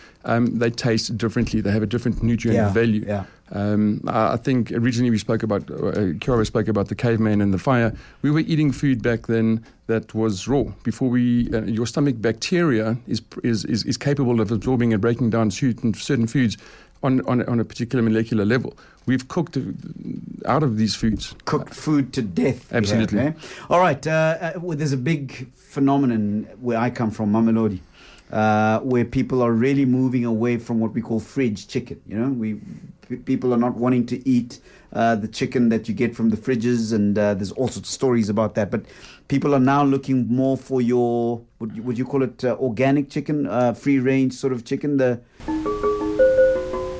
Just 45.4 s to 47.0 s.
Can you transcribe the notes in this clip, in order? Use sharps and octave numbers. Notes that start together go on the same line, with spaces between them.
D#4
G#4
G#4
D#4
C5
C5
F#4
F#4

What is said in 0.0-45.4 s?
um, they taste differently. They have a different nutrient value. Yeah. Um, I I think originally we spoke about, uh, Kiara spoke about the caveman and the fire. We were eating food back then that was raw. Before we, uh, your stomach bacteria is, is, is, is capable of absorbing and breaking down certain, certain foods on, on, on a particular molecular level. We've cooked uh, out of these foods. cooked food to death. have, Absolutely. eh? All right. Uh, uh, well, there's a big phenomenon where I come from, Mamelodi, uh, where people are really moving away from what we call fridge chicken. You know, we p- people are not wanting to eat uh, the chicken that you get from the fridges, and uh, there's all sorts of stories about that. But people are now looking more for your would you, would you call it uh, organic chicken, uh, free range sort of chicken, the